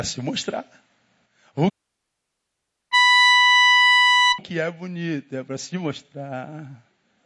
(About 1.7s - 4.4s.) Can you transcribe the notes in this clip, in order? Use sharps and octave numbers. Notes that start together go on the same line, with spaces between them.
B5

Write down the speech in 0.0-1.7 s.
se mostrar. O